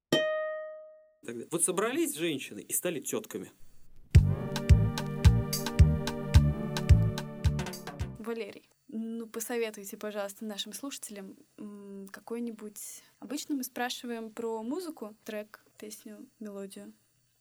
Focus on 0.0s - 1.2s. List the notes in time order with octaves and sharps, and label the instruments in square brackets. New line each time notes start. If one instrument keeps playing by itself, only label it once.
[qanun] D#5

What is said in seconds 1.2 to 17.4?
так далее. Вот собрались женщины и стали тетками. Валерий, ну посоветуйте, пожалуйста, нашим слушателям какой-нибудь... Обычно мы спрашиваем про музыку, трек, песню, мелодию.